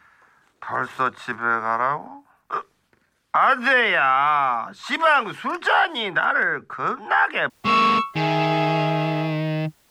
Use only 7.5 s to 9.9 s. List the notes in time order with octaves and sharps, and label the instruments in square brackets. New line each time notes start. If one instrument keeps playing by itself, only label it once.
[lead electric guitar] G#3 A#3 [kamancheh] C#6 E6
[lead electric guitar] D#3 [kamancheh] G#4 E5